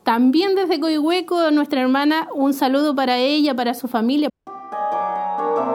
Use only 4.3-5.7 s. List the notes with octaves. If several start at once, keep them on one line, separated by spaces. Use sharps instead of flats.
G4
D5 D#5 G#5
F#3 D6
A#5
D4 G4 A#4 C#5
C3 A#3 E5 D6